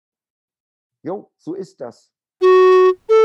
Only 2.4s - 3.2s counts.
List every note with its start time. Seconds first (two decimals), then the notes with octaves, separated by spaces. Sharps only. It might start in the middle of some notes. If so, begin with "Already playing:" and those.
2.41 F#4
3.09 A4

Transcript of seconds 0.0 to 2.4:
jo, so ist das.